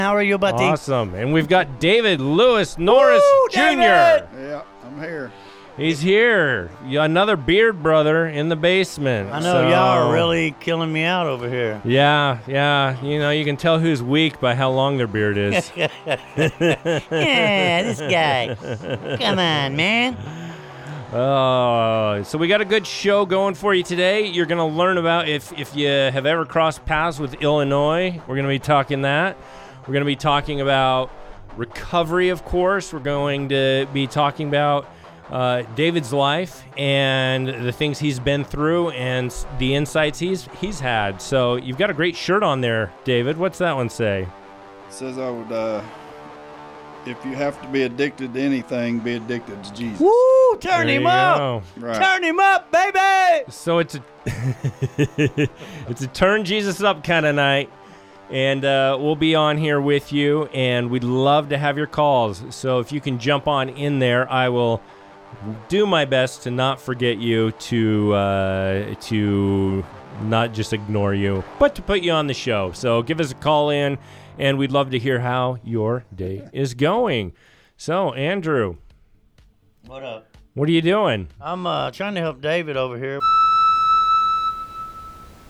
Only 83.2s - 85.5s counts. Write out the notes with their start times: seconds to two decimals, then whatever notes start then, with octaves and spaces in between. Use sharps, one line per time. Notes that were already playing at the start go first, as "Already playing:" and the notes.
Already playing: E6